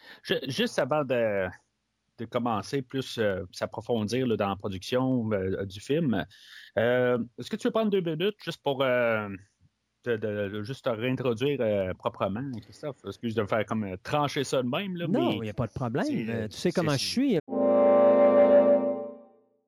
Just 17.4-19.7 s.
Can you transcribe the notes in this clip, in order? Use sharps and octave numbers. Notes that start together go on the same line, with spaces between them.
A#2 G#3 C4 A4 D5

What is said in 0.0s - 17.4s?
Juste avant de, de commencer plus euh, s'approfondir dans la production du film, est-ce que tu veux prendre deux minutes juste pour de, juste te réintroduire euh, proprement, Christophe. Excuse de me faire comme euh, trancher ça de même. Là, non, il n'y a pas de problème. Euh, tu sais comment je suis.